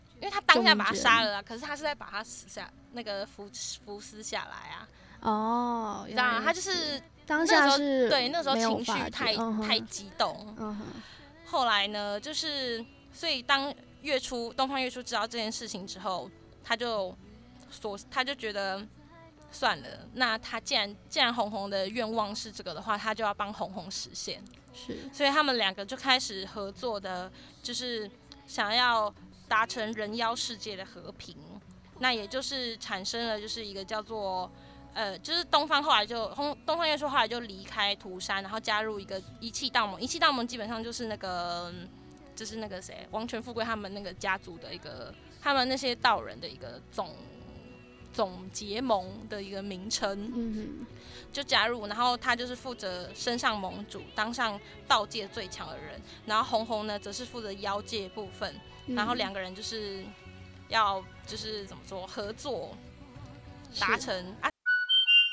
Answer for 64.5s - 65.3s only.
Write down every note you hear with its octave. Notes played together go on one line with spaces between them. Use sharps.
F#6
G7
F7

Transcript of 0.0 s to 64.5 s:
因为他当下把他杀了啊，可是他是在把他死下那个服服撕下来啊，哦，你知道吗？他就是当下是对那时候情绪太嗯太激动，嗯哼。后来呢，就是所以当月初东方月初知道这件事情之后，他就所他就觉得算了，那他既然既然红红的愿望是这个的话，他就要帮红红实现。是所以他们两个就开始合作的，就是想要达成人妖世界的和平。那也就是产生了就是一个叫做呃，就是东方后来就东东方月初后来就离开涂山，然后加入一个一气道盟。一气道盟基本上就是那个就是那个谁王权富贵他们那个家族的一个他们那些道人的一个总总结盟的一个名称。嗯就加入，然后他就是负责升上盟主，当上道界最强的人。然后红红呢，则是负责妖界部分。然后嗯两个人就是要就是怎么说合作达成啊。